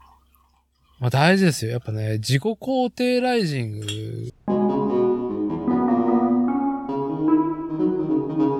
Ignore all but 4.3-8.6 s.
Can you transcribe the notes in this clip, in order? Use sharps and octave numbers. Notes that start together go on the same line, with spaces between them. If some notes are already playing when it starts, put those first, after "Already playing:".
B2 G#3
C#3
B2
G#2
E2
F#2 B3
A#2 A#3
B3
C#4
C#3
D#3
E4
D#3
F#3
D#3
C#3
D#3
C#3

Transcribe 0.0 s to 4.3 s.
まあ大事ですよ。やっぱね、自己肯定ライジング